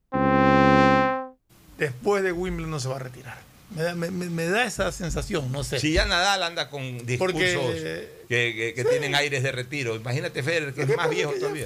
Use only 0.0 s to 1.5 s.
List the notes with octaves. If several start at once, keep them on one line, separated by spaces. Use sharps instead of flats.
C#2 C4